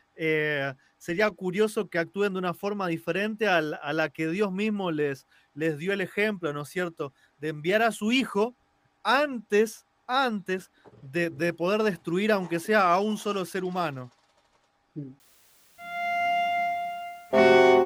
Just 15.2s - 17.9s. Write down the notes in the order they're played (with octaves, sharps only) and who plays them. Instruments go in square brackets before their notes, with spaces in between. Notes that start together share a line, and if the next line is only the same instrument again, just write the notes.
[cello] F5
[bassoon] C3 [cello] A3 F#4